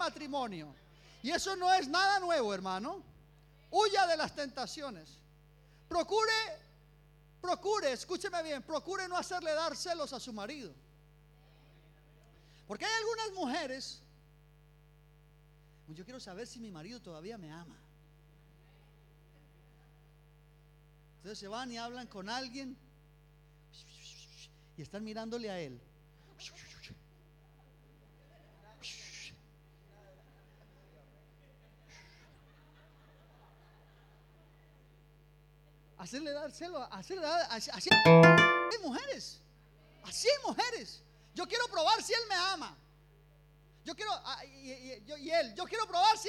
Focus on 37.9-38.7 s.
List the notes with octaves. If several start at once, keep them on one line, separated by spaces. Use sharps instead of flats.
A5
E3
F4
D5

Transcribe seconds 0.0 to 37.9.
matrimonio. Y eso no es nada nuevo, hermano. Huya de las tentaciones. Procure, procure, escúcheme bien, procure no hacerle dar celos a su marido. Porque hay algunas mujeres, yo quiero saber si mi marido todavía me ama. Entonces se van y hablan con alguien y están mirándole a él. Hacerle dar celo, hacerle dar, así